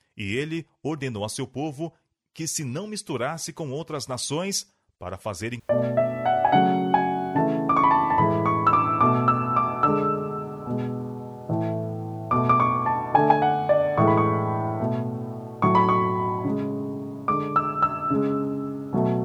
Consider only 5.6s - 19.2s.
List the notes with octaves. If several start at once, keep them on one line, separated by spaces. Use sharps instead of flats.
B2 A3 D5
E5
F#5
G#5
C#3 F#3 A3 F#5
G#5
C#3 E3 A3 A5
D6
C#6
B5
A5
A5
A2 E3 G#3 B5
C#6
E6
D6
B2 A3 D6
E6
D6
D3 G#3 E6
B2 G#3
A2 E3 A3
B2 A3 D6
D6
C#6
A5
D3 A3 G#5
G#5
F#5
D5
A2 E3 G#3 C#6
B5
C#6
B2 A3
A2 F#3 A3 C#6
B5
C#6
C#3 G#3
D3 G#3 D6
E6
E6
C#3 G#3
B2 F#3 A3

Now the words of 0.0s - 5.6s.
e ele ordenou a seu povo que se não misturasse com outras nações para fazerem